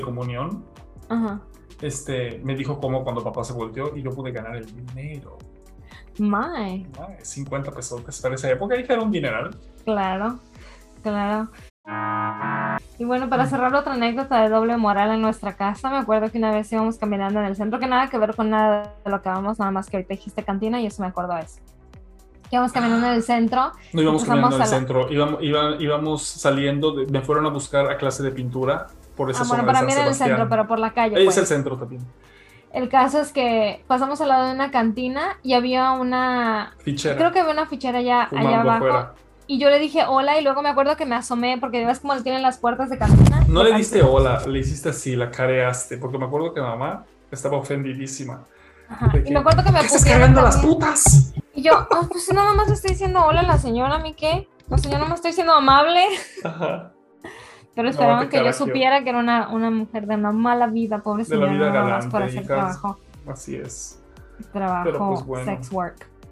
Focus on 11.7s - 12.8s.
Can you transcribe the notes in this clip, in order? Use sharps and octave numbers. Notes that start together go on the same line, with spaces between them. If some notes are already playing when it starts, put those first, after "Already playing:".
A2 G#3 D#4
C#3 F#3 A3 E4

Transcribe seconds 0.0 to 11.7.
comunión, ajá. este, me dijo cómo cuando papá se volteó y yo pude ganar el dinero. My, Ay, 50 pesos para esa época, dije, era un dineral. claro, claro.